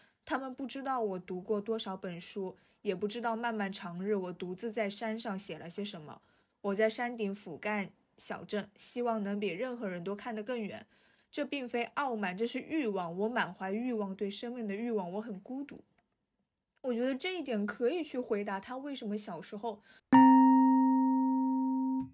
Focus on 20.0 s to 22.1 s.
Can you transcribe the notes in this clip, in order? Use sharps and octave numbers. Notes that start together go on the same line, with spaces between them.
C4 A#5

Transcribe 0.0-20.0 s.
他们不知道我读过多少本书，也不知道漫漫长日我独自在山上写了些什么。我在山顶俯瞰小镇，希望能比任何人都看得更远。这并非傲慢，这是欲望。我满怀欲望，对生命的欲望。我很孤独。我觉得这一点可以去回答他为什么小时候